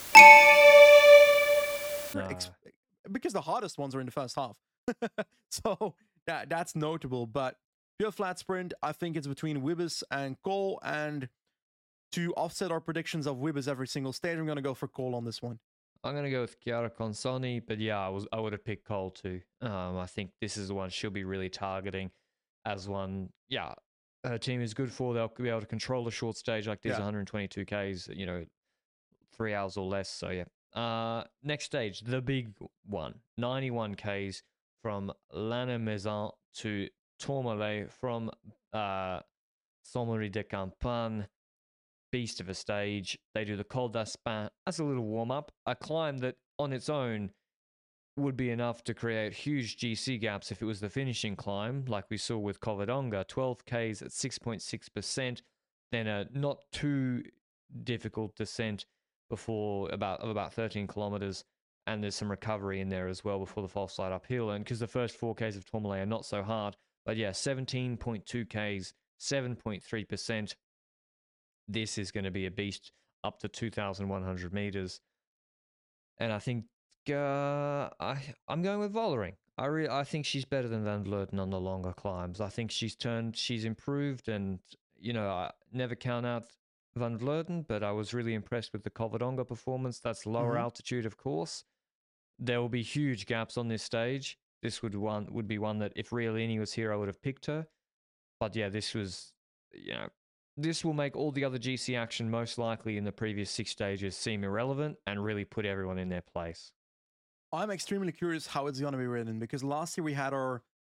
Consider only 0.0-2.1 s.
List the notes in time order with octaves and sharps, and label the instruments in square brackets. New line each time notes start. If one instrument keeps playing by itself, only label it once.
[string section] D5 [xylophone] A5 C#7 D#7